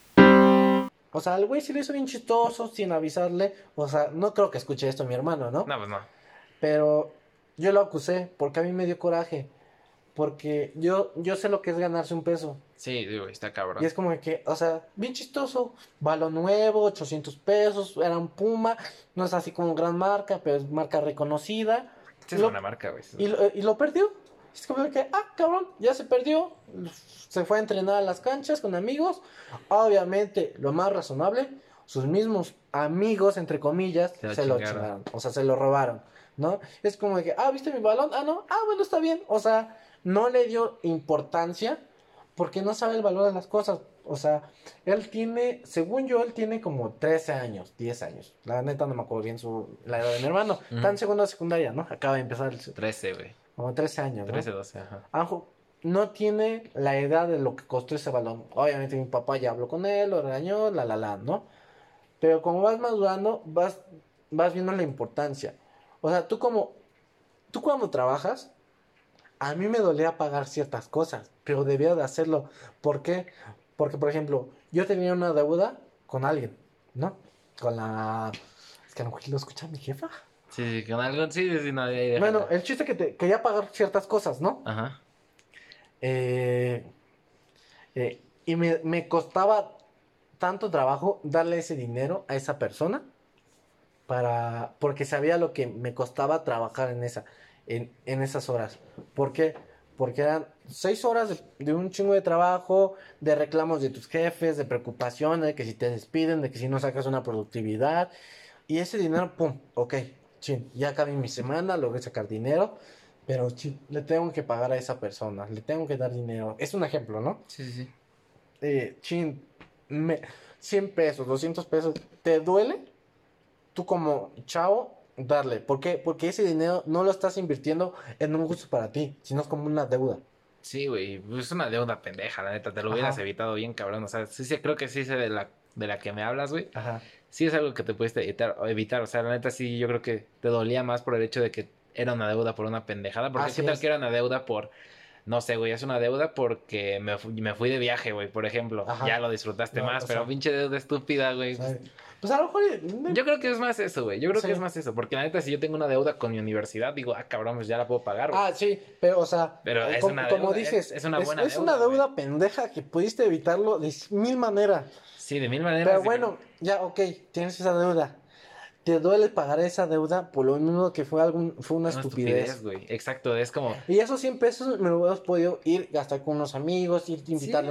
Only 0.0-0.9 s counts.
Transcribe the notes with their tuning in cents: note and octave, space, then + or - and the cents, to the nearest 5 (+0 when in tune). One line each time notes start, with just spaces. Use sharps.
G3 +0 C4 +0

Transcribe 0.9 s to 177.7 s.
O sea, el güey sí lo hizo bien chistoso, sin avisarle. O sea, no creo que escuche esto mi hermano, ¿no? No, pues no. Pero yo lo acusé porque a mí me dio coraje. Porque yo, yo sé lo que es ganarse un peso. Sí, güey, está cabrón. Y es como que, o sea, bien chistoso. Balón nuevo, 800 pesos. Era un Puma. No es así como gran marca, pero es marca reconocida. Sí, es lo, una marca, güey. y, lo, y lo perdió. Es como que, ah, cabrón, ya se perdió. Se fue a entrenar a las canchas con amigos. Obviamente, lo más razonable, sus mismos amigos, entre comillas, Se lo se lo chingaron. O sea, se lo robaron. ¿No? Es como que, ah, ¿viste mi balón? Ah, no. Ah, bueno, está bien. O sea, no le dio importancia porque no sabe el valor de las cosas. O sea, él tiene, según yo, él tiene como 13 años, 10 años. La neta no me acuerdo bien su, la edad de mi hermano. Está en segunda secundaria, ¿no? Acaba de empezar el, 13, güey. como 13 años, ¿no? 13, 12, ajá. Anjo no tiene la edad de lo que costó ese balón. Obviamente mi papá ya habló con él, lo regañó, la la la, ¿no? Pero como vas madurando, vas, vas viendo la importancia. O sea, tú como, tú cuando trabajas, a mí me dolía pagar ciertas cosas, pero debía de hacerlo. ¿Por qué? Porque, por ejemplo, yo tenía una deuda con alguien, ¿no? Con la... Es que a lo mejor lo escucha mi jefa. Sí, sí, con algo, sí, sí, no, ahí déjalo. Bueno, el chiste que te quería pagar ciertas cosas, ¿no? Ajá. Eh, eh, y me, me costaba tanto trabajo darle ese dinero a esa persona para porque sabía lo que me costaba trabajar en esa en, en esas horas. ¿Por qué? Porque eran seis horas de, de un chingo de trabajo, de reclamos de tus jefes, de preocupación, de que si te despiden, de que si no sacas una productividad. Y ese dinero, pum, ok, chin, ya acabé mi semana, logré sacar dinero, pero chin, le tengo que pagar a esa persona, le tengo que dar dinero. Es un ejemplo, ¿no? Sí, sí, sí. eh, chin, me, 100 pesos, 200 pesos, ¿te duele? Tú como chavo, darle. ¿Por qué? Porque ese dinero no lo estás invirtiendo en un gusto para ti, sino es como una deuda. Sí, güey, pues es una deuda pendeja, la neta, te lo Ajá. hubieras evitado bien, cabrón. O sea, sí, sí, creo que sí sé de la, de la que me hablas, güey. Ajá. Sí es algo que te pudiste evitar, evitar. O sea, la neta, sí, yo creo que te dolía más por el hecho de que era una deuda por una pendejada. Porque Así qué tal es. que era una deuda por, no sé, güey, es una deuda porque me, fu- me fui de viaje, güey, por ejemplo. Ajá. Ya lo disfrutaste No, más, pero sea- pinche deuda estúpida, güey. Pues a lo mejor... Yo creo que es más eso, güey. Yo creo Sí. que es más eso. Porque la neta, si yo tengo una deuda con mi universidad, digo, ah, cabrón, pues ya la puedo pagar, güey. Ah, sí, pero o sea, Pero eh, es como, una como deuda, dices, es- es una buena es una deuda, deuda pendeja que pudiste evitarlo de mil maneras. Sí, de mil maneras. Pero bueno, ya, ok, tienes esa deuda. Te duele pagar esa deuda por lo mismo que fue algún, fue una, Una estupidez. güey. Exacto, es como. Y esos 100 pesos me lo hubieras podido ir gastar con unos amigos, ir invitarle